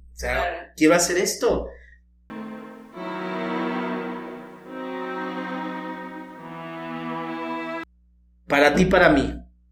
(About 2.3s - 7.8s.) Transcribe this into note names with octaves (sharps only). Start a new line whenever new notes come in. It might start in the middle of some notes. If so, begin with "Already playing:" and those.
Already playing: D#3 A3 C4
D#3 F#3 B3 E4
F#3 C4 D#4
E3 B3
E4